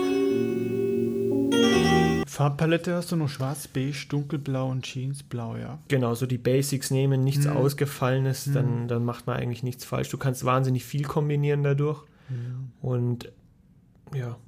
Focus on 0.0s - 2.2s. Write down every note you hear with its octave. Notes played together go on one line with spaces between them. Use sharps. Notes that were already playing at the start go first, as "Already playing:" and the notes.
Already playing: C#4 F#4
G4
A#2
F#3
G4
A#2
G4
C#4
A#3 A#4
G4
E2 F#4
G4
E4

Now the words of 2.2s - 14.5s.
Farbpalette hast du noch schwarz, beige, dunkelblau und Jeansblau, ja. Genau, so die Basics nehmen, nichts Mhm. Ausgefallenes, dann, Mhm. dann macht man eigentlich nichts falsch. Du kannst wahnsinnig viel kombinieren dadurch und ja,